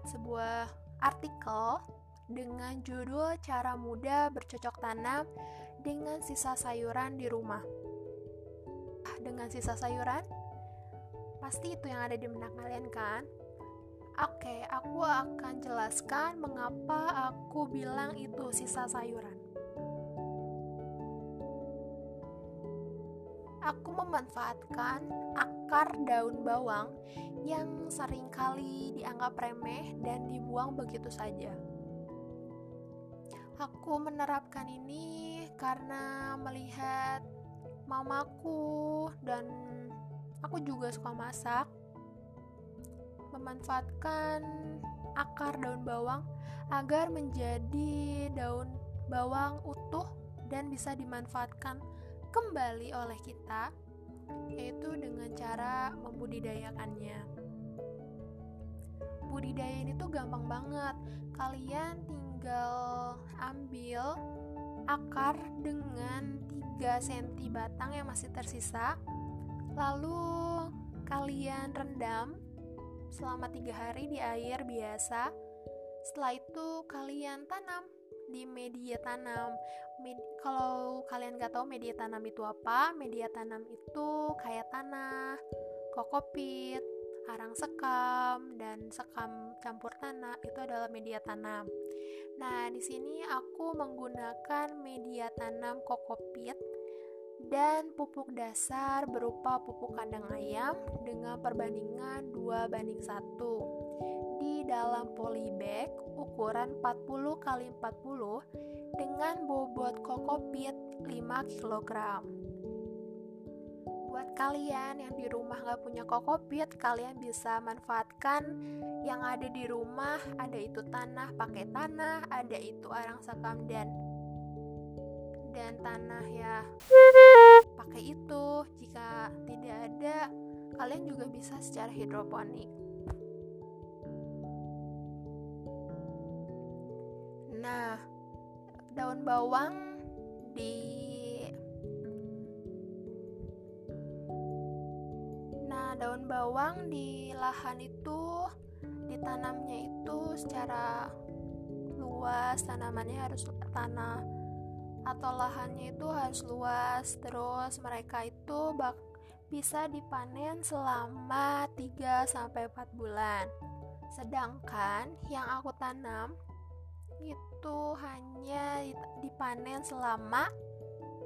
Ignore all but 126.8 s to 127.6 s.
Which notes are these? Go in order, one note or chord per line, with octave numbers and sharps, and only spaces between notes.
C5
C5
A#4